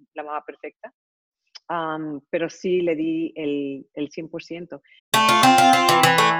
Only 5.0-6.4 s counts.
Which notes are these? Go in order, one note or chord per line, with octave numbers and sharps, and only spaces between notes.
A3
F4
C4
F4
C4
E3
E3
A3